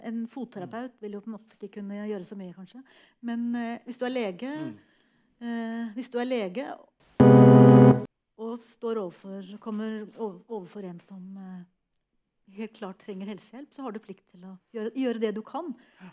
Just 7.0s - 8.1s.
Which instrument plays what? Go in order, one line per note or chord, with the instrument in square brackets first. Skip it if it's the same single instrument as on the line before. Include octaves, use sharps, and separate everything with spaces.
[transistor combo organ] C3 G#3 B3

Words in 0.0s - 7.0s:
En fotterapeut vil jo på en måte ikke kunne gjøre så mye, kanskje. Men eh, hvis du er lege eh, Hvis du er lege